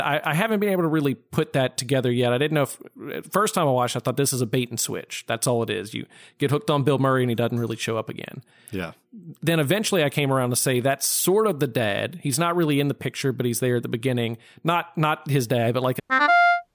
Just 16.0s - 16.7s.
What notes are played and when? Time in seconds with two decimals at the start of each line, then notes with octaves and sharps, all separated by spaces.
16.11 C4
16.19 D4
16.28 F5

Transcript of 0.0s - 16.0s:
I, I, haven't been able to really put that together yet. I didn't know if first time I watched, I thought this is a bait and switch. That's all it is. You get hooked on Bill Murray and he doesn't really show up again. Yeah. Then eventually I came around to say that's sort of the dad. He's not really in the picture, but he's there at the beginning. Not not his dad, but like